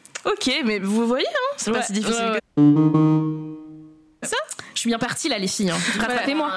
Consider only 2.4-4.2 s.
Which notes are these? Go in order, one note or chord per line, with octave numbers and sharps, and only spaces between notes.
D3
D#3
D#3